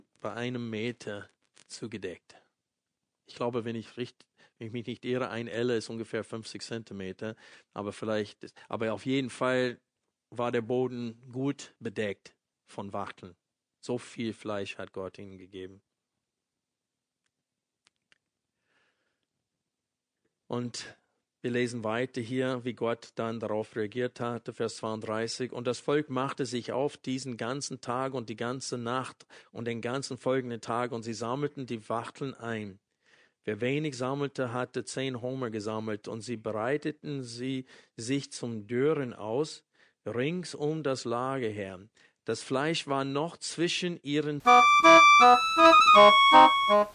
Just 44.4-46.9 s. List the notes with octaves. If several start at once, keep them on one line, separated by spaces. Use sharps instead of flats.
B3 D6
E4 D6
B3 E6
E4 D#6
E6
D#6
E6
D#6
G#3 C#6
C4 D#4
G#3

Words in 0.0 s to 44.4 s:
bei einem Meter zugedeckt. Ich glaube, wenn ich, richt, wenn ich mich nicht irre, ein Elle ist ungefähr 50 Zentimeter. Aber vielleicht, aber auf jeden Fall war der Boden gut bedeckt von Wachteln. So viel Fleisch hat Gott ihnen gegeben. Und wir lesen weiter hier, wie Gott dann darauf reagiert hatte, Vers 32. Und das Volk machte sich auf diesen ganzen Tag und die ganze Nacht und den ganzen folgenden Tag und sie sammelten die Wachteln ein. Wer wenig sammelte, hatte zehn Homer gesammelt und sie bereiteten sie sich zum Dürren aus, rings um das Lager her. Das Fleisch war noch zwischen ihren